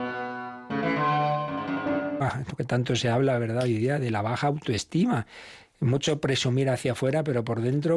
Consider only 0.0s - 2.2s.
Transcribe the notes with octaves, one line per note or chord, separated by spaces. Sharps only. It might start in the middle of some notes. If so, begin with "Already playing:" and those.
Already playing: B2 B3
C#3 A3
E3
D3
F#2
G#2
F#2
G#2
F#2 D4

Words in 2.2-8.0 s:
a, porque tanto se habla, ¿verdad?, hoy día de la baja autoestima. Mucho presumir hacia afuera, pero por dentro,